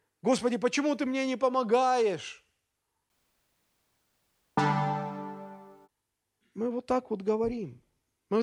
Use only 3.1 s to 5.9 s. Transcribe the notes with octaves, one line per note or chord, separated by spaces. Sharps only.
D3 G3 D4 A4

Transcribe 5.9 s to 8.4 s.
Мы вот так вот говорим. Мы